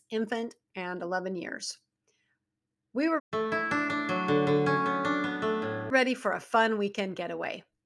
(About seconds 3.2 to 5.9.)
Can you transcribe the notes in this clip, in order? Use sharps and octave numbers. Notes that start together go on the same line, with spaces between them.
A3
E4
D4
D4
F#3
D3
D3
C#4
B3
D4
B3
A3
A2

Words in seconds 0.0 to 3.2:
infant and 11 years. We were